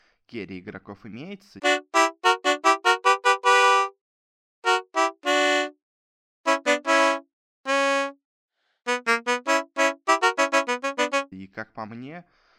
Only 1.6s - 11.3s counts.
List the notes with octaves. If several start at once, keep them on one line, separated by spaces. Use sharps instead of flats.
D4 F#4
E4 G4
F#4 A#4
D4 F#4
E4 G4
F#4 A#4
G4 B4
G4 B4
G4 B4
F#4 A#4
E4 G4
D4 F#4
C#4 E4
B3 D4
C#4 E4
C#4
B3
A#3
B3
C#4 E4
C#4 E4
E4 G4
F#4 A#4
C#4 E4
C#4 E4
B3
C#4
B3 D4
C#4